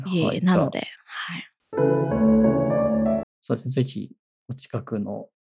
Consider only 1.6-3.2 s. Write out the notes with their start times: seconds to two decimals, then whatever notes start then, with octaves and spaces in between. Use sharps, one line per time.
1.73 A4
1.77 C#3 E3 B4
2.10 D2 C#5
2.44 C#3 E3 C#5
2.70 D5
2.78 D2 C#5
3.06 E5